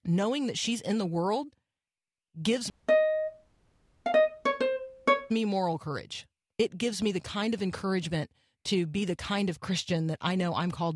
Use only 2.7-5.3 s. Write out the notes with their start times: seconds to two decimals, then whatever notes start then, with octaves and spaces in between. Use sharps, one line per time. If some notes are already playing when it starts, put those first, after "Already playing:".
2.89 D#5
4.06 F5
4.14 D#5
4.45 C#5
4.60 C5
5.07 C#5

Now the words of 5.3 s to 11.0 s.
me moral courage. It gives me the kind of encouragement to be the kind of Christian that I know I'm called